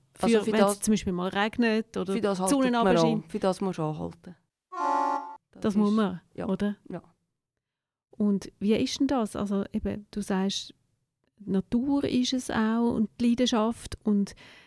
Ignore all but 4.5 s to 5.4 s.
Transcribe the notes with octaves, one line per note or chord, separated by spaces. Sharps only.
C#4 D4 F4 F#4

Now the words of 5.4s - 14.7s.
Das muss ist- man, ja. oder? Ja. Und wie ist denn das? Also eben, du sagst, Natur ist es auch und die Leidenschaft und